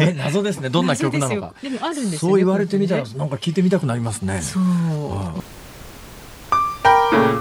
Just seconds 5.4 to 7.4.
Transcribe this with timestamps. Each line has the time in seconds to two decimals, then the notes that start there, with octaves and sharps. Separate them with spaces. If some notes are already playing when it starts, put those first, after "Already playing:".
6.52 D6
6.85 A#4 G5 B5
7.12 A#2 C#3 A3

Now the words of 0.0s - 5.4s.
え謎ですね。どんな曲なのか。でもあるんです、そう言われてみたらなんか聞いてみたくなりますね。そう。